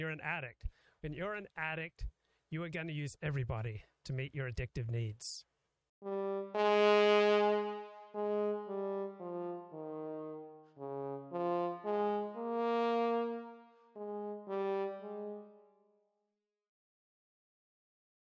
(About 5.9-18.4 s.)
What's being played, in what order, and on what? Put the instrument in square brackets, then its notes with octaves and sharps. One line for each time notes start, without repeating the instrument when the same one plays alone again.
[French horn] G3
G#3
G#3
G3
F3
D#3
C#3
F3
G#3
A#3
G#3
G3
G#3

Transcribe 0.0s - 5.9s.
you're an addict. When you're an addict, you are going to use everybody to meet your addictive needs.